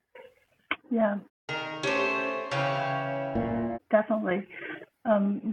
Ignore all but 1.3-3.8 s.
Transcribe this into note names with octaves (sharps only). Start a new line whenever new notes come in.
D#3 A#4
A3 C#4 G4 C5 C#5
C#3 E3 C#4 E4 G4 C#5 F5
A#2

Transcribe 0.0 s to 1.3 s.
Yeah,